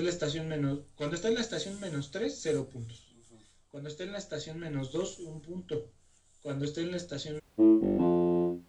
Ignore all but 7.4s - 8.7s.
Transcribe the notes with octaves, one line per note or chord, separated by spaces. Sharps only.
A2
G1
F2